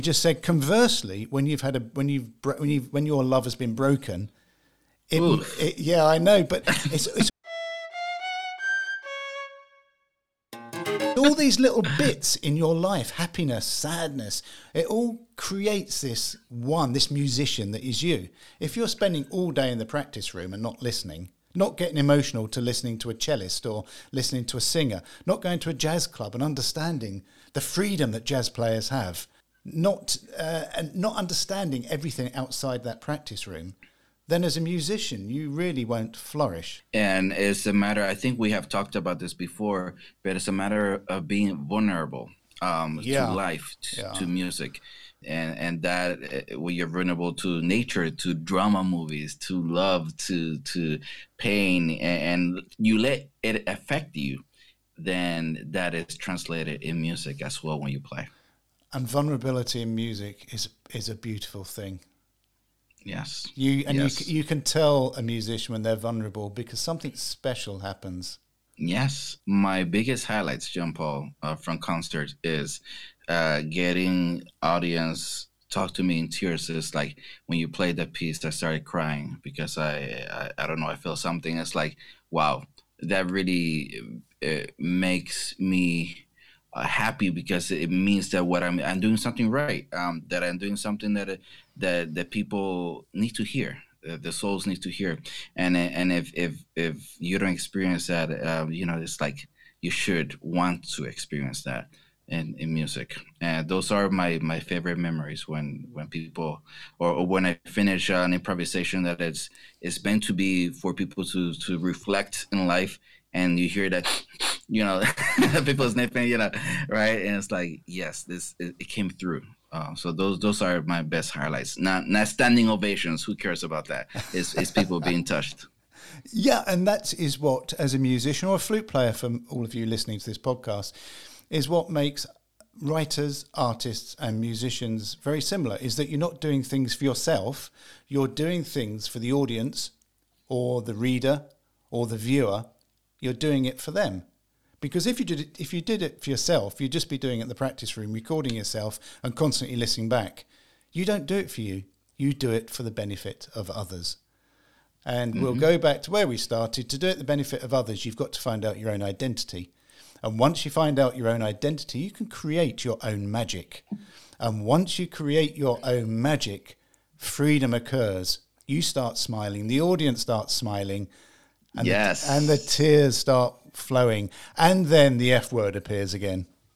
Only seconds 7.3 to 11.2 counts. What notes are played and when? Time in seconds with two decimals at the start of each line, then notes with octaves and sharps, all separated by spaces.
7.46 E5
7.92 F5
8.22 F#5
8.60 G6
9.04 C#5
10.53 A#2
10.73 E3 F3
10.86 D#3 A3 D#4 G#4
11.00 D#4 C#5 G5 A5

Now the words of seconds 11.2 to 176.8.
all these little bits in your life, happiness, sadness. It all creates this one, this musician that is you. If you're spending all day in the practice room and not listening, not getting emotional to listening to a cellist or listening to a singer, not going to a jazz club and understanding the freedom that jazz players have, not uh, and not understanding everything outside that practice room, then as a musician, you really won't flourish. And it's a matter, I think we have talked about this before, but it's a matter of being vulnerable um, yeah. to life, to, yeah. to, music. And, and that uh, when you're vulnerable to nature, to drama movies, to love, to to pain, and, and you let it affect you, then that is translated in music as well when you play. And vulnerability in music is is a beautiful thing. Yes. You and yes. you you can tell a musician when they're vulnerable because something special happens. Yes, my biggest highlights, John Paul, uh, from concert is uh, getting audience talk to me in tears. It's like when you played that piece, I started crying because I, I, I don't know, I feel something. It's like wow, that really uh, makes me uh, happy because it means that what I'm I'm doing something right. Um, that I'm doing something that that that people need to hear. The souls need to hear. And and if if if you don't experience that, um, you know, it's like you should want to experience that. in, in music. And those are my, my favorite memories when, when people or, or when I finish an improvisation that it's it's meant to be for people to to reflect in life and you hear that you know people sniffing you know right? And it's like yes this it, it came through. Uh, so those those are my best highlights. Not not standing ovations. Who cares about that? It's, it's people being touched. Yeah and that is what as a musician or a flute player for all of you listening to this podcast is what makes writers, artists, and musicians very similar is that you're not doing things for yourself, you're doing things for the audience or the reader or the viewer. You're doing it for them. Because if you did it, if you did it for yourself, you'd just be doing it in the practice room, recording yourself and constantly listening back. You don't do it for you. You do it for the benefit of others. And mm-hmm. we'll go back to where we started. To do it the benefit of others, you've got to find out your own identity. And once you find out your own identity, you can create your own magic. And once you create your own magic, freedom occurs. You start smiling, the audience starts smiling, and, yes. the, and the tears start flowing. And then the F word appears again.